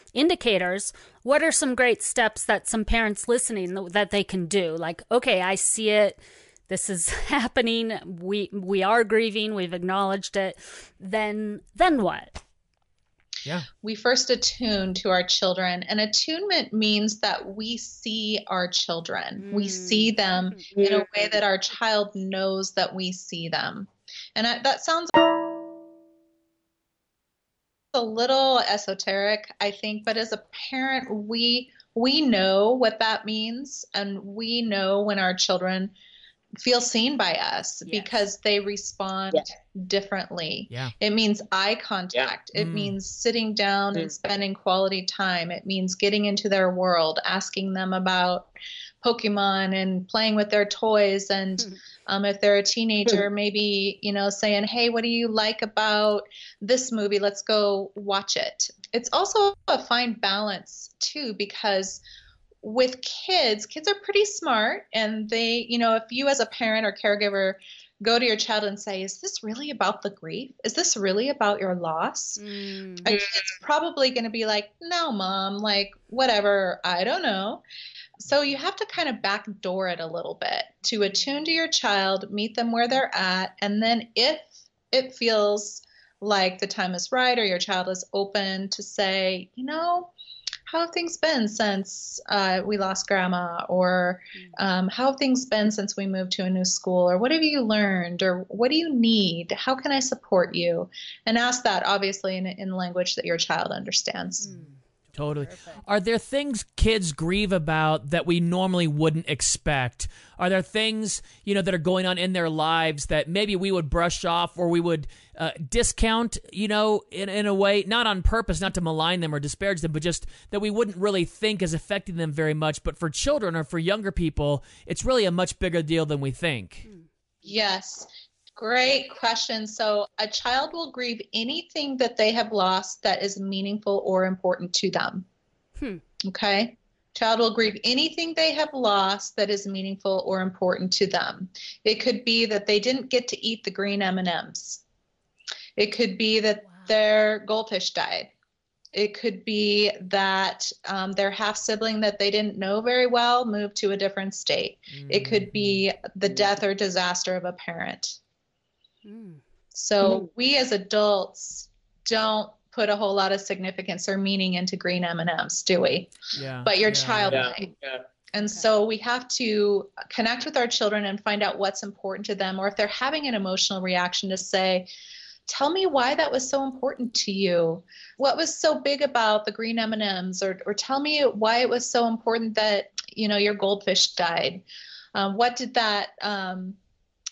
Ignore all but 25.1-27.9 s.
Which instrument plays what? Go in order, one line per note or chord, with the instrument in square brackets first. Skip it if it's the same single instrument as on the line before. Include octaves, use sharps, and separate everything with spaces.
[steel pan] E4 D5 A#5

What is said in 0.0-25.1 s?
indicators, what are some great steps that some parents listening that they can do? Like, okay, I see it. This is happening. We we are grieving. We've acknowledged it. Then then what? yeah. we first attune to our children and attunement means that we see our children we hmm. see them in a way that our child knows that we see them and I, that sounds